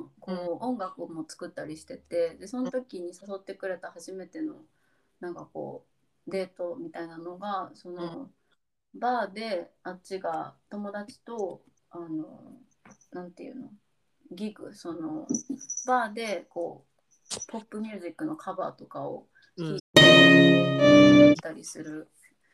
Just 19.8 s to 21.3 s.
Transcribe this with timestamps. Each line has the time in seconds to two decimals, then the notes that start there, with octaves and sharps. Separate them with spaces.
19.96 C#3 F3 D#5
20.80 G1 C2 D4 D5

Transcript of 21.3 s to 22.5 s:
たりする